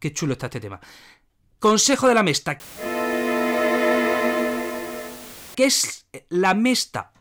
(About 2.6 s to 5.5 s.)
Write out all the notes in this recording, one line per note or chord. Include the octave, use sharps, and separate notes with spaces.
B3 E4 F4 A4 D#5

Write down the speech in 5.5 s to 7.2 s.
¿Qué es la Mesta?